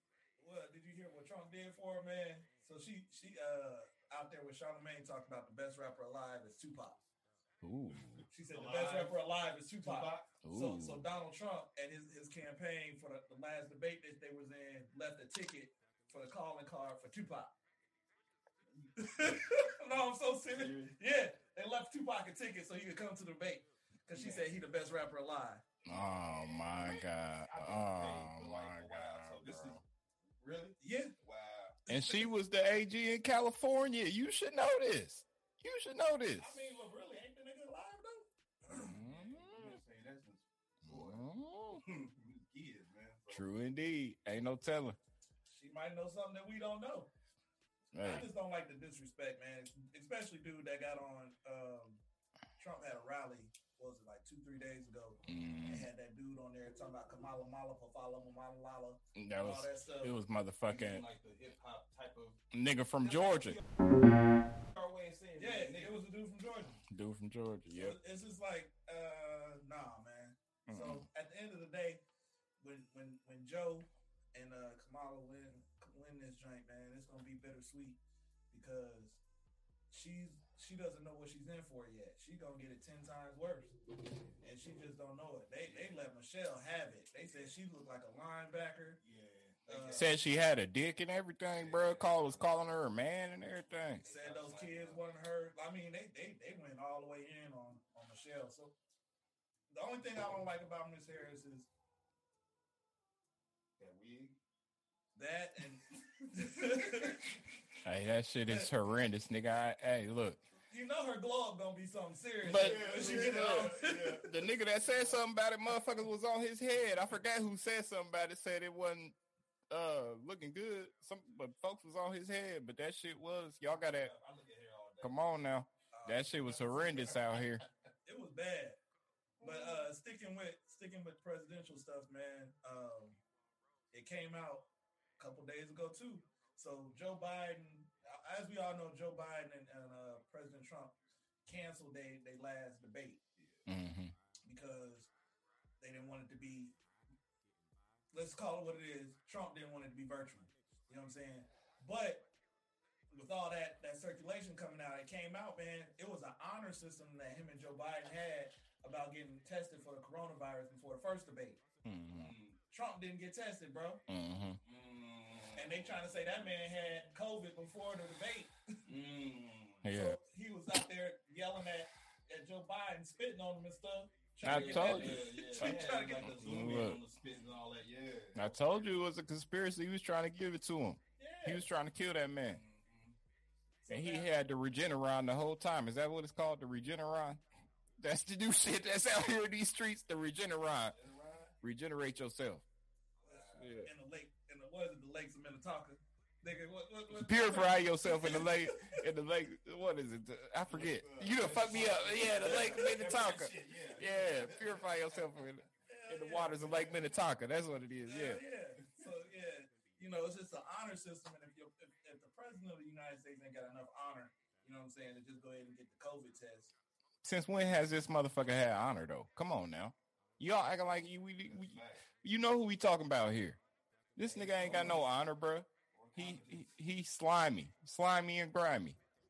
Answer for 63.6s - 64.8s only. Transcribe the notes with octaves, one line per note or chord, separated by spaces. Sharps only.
F#2
C3
A#2